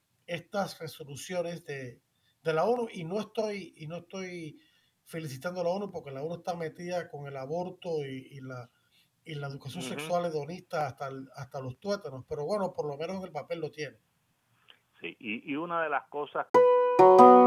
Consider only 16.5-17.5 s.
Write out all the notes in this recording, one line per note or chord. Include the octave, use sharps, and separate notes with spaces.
B4
F#3
B3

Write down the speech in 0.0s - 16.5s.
estas resoluciones de, de, la ONU y no estoy y no estoy felicitando a la ONU porque la ONU está metida con el aborto y, la y la educación sexual hedonista hasta hasta los tuétanos, pero bueno, por lo menos en el papel lo tiene. Sí, y, y una de las cosas